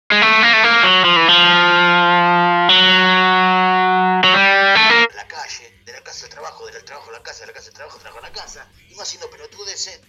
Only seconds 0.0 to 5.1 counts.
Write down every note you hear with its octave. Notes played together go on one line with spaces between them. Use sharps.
G#3
A3
A#3
A3
A#3
F#3
F3
E3
F3
F#3
F#3
G3
A3
A#3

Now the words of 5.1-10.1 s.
en la calle, de la casa al trabajo, del trabajo a la casa, de la casa al trabajo, trabajo a la casa, y no haciendo pelotudeces.